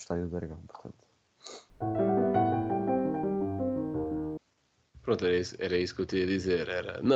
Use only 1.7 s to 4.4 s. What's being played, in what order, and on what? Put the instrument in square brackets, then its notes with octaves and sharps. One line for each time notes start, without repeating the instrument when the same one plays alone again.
[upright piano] A2 F#5
G3 E5
F#5
B3 E5
A2 F#5
A2 G5
G3 G5
C4 G5
D#3
G5
G3
G2
C4
D#3
D#2
D#3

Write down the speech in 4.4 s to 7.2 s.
Pronto, era isso, era isso que eu tinha a dizer. Era... Não,